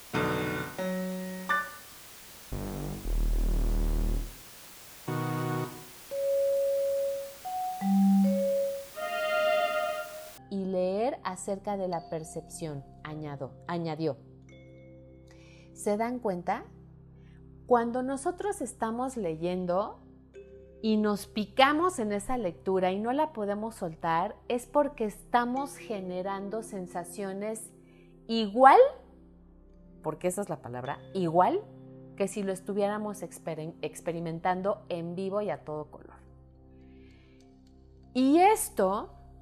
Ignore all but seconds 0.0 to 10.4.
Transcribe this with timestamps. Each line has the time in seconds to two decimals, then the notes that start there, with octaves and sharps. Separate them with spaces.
0.13 F1 B1 B2 D3
0.78 F#3
1.49 D6 F#6 A6
2.52 G1
3.05 D#1
5.08 B2 D#3 F#4
6.11 C#5
7.45 F#5
7.81 G3
8.24 C#5
8.97 D#5 F5